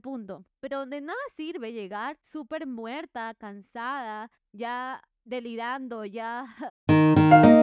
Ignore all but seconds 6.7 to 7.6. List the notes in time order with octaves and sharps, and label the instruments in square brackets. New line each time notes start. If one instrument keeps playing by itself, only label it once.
[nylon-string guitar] D#3
D#3
[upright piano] F5
[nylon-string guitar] A#3 [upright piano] D#4 D#5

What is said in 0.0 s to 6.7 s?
punto. Pero de nada sirve llegar súper muerta, cansada, ya delirando, ya